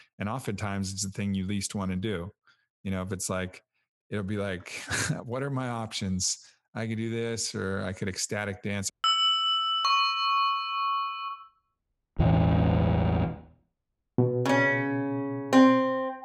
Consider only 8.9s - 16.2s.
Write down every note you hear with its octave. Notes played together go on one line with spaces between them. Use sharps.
E6
C#6
A1 E2 B2 E3
B2
C#3 C#4
C4